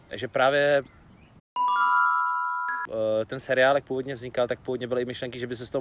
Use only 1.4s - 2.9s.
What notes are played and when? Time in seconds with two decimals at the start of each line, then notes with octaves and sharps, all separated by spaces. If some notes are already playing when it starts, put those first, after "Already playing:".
1.56 B5
1.68 D6
1.76 F6
1.81 E6
2.69 G#6